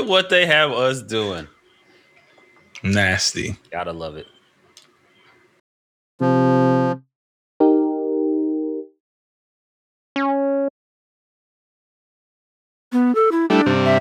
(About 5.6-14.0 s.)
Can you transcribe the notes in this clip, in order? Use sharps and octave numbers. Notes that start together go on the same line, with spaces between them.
C3 F3
D#4 G4 A#4
C#4
B3
A4
E4
G3 A3 D4 E4
G2 C3
E5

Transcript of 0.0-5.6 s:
what they have us doing. Nasty. Gotta love it.